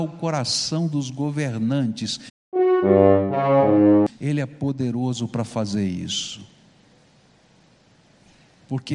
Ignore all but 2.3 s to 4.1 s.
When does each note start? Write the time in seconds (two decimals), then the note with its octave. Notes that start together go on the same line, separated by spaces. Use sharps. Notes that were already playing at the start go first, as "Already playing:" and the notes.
2.54 F#4
2.82 G2
3.29 C#3
3.63 G#2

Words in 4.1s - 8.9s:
Ele é poderoso para fazer isso, porque